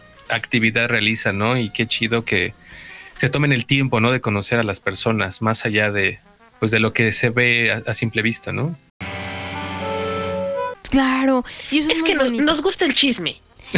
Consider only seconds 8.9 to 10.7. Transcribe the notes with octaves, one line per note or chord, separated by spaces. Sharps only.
F#2 G3
D4
A4 C#5
B4